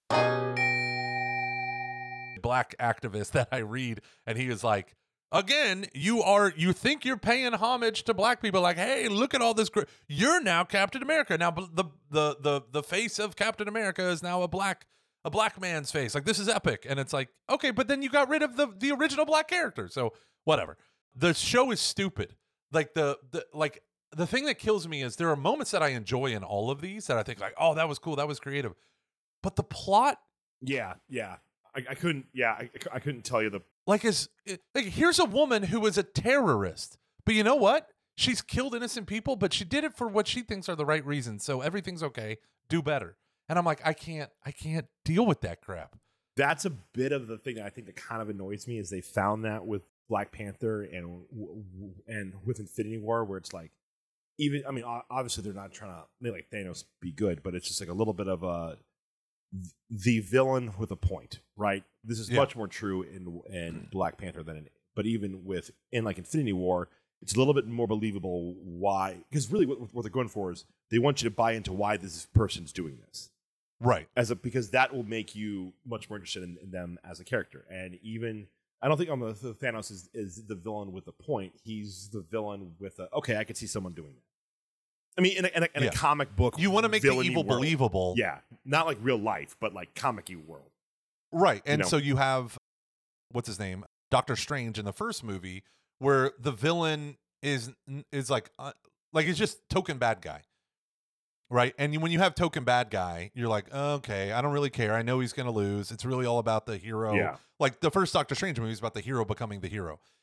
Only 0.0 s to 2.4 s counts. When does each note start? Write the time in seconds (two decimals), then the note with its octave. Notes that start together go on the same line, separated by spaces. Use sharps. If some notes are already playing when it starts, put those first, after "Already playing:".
0.10 B2 C#4 D#4 G4 G#4 G#5
0.57 G5 A#6 D7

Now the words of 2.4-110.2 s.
black activist that I read, and he is like. Again, you are you think you're paying homage to black people like, "Hey, look at all this gr- you're now Captain America." Now the the the the face of Captain America is now a black a black man's face. Like this is epic. And it's like, "Okay, but then you got rid of the the original black character." So, whatever. the show is stupid. Like the the like the thing that kills me is there are moments that I enjoy in all of these that I think like, oh, that was cool, that was creative. But the plot, Yeah, yeah. I, I couldn't. Yeah, I, I couldn't tell you the. Like, is eh, like here's a woman who is a terrorist, but you know what? She's killed innocent people, but she did it for what she thinks are the right reasons. So everything's okay. Do better. And I'm like, I can't, I can't deal with that crap. That's a bit of the thing that I think that kind of annoys me is they found that with Black Panther and and with Infinity War, where it's like even. I mean, obviously they're not trying to make like Thanos be good, but it's just like a little bit of a the villain with a point, right? This is Yeah. much more true in in Black Panther than in, but even with in like Infinity War, it's a little bit more believable why because really what, what they're going for is they want you to buy into why this person's doing this Right. as a because that will make you much more interested in, in them as a character and even I don't think I'm the Thanos is, is the villain with a point. He's the villain with a okay. I could see someone doing that. I mean, in a, in a, in Yeah. a comic book, You want to make the evil world. believable. Yeah, not like real life, but like comic world. Right. And know. so you have what's his name? Doctor Strange in the first movie where the villain is is like uh, like it's just token bad guy. Right? And when you have token bad guy, you're like, "Okay, I don't really care. I know he's going to lose. It's really all about the hero." Yeah. Like the first Doctor Strange movie is about the hero becoming the hero.